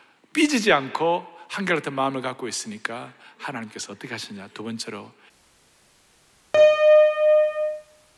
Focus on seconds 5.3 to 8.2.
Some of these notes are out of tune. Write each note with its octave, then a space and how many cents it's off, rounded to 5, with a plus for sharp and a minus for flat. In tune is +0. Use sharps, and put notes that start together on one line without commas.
D#5 -35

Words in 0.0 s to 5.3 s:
삐지지 않고 한결같은 마음을 갖고 있으니까 하나님께서 어떻게 하시냐. 두 번째로